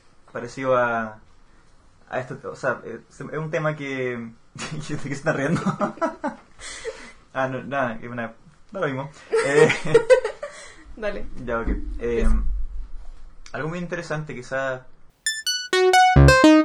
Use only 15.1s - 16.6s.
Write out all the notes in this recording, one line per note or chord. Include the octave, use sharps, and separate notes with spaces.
A6
F#6
F#4
F#5
C#2
C5
D#4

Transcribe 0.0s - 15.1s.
parecido a, a esto. O sea, eh, es un tema que... ¿De qué se está riendo? Ah, no, nada, es una... No lo mismo. Eh, Dale. ya, ok. Eh, algo muy interesante, quizás